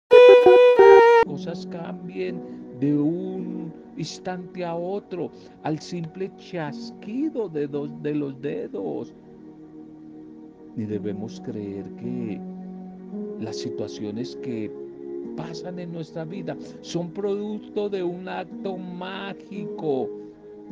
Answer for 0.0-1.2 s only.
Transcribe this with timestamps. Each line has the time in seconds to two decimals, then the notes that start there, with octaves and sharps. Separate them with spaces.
0.12 A4 B4
0.29 G4
0.46 F#4 B4
0.79 G4 A#4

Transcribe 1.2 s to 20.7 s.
cosas cambien de un instante a otro, al simple chasquido de, dos, de los dedos. Ni debemos creer que las situaciones que pasan en nuestra vida son producto de un acto mágico,